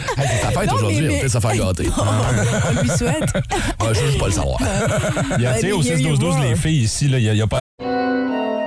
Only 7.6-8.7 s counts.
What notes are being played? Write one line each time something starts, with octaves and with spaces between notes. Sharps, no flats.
G2 C4 F#4 B4
A3 D#5 A#5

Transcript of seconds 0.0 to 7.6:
Hey, c'est fête Non, aujourd'hui, mais- on peut se faire gâter. On lui souhaite. Ah, je veux juste pas le savoir. Il y a, tu sais, au 6-12-12, les filles ici, là, il n'y a, pas